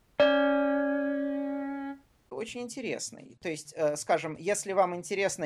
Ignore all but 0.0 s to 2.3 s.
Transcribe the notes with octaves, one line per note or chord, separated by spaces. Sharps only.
C#4 D5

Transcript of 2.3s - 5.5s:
очень интересный. То есть, э, скажем, если вам интересна